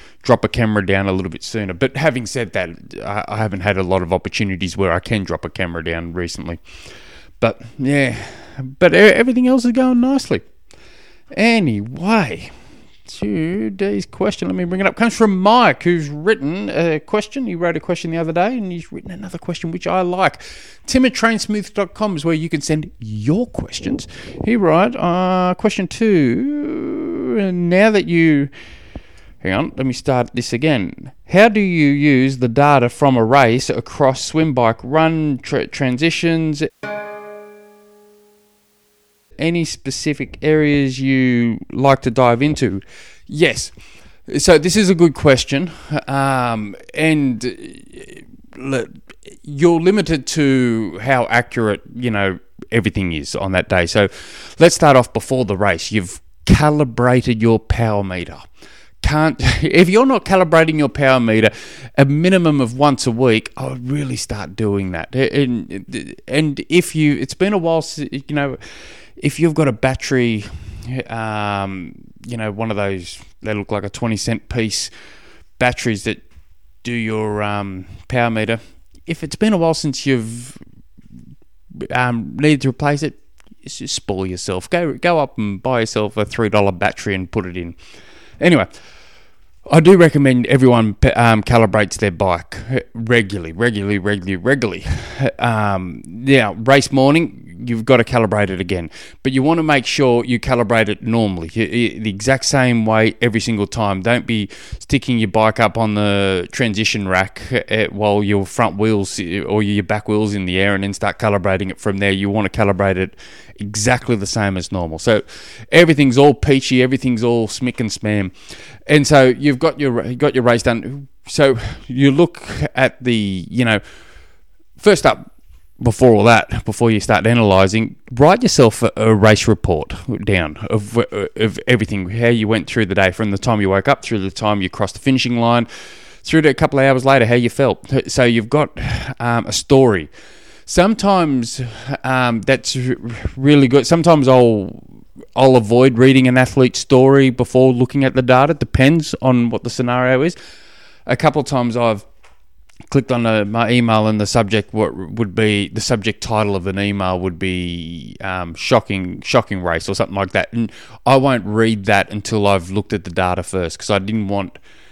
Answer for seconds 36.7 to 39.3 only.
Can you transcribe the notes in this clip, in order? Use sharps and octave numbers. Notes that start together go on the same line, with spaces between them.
G#3 G#4 D5 D#5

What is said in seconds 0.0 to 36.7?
drop a camera down a little bit sooner. But having said that, I, I haven't had a lot of opportunities where I can drop a camera down recently. But yeah, but everything else is going nicely. Anyway, today's question, let me bring it up, comes from Mike, who's written a question. He wrote a question the other day, and he's written another question, which I like. Tim at trainsmooth.com is where you can send your questions. He wrote, uh, question two, now that you Hang on, let me start this again. How do you use the data from a race across swim, bike, run, tra- transitions,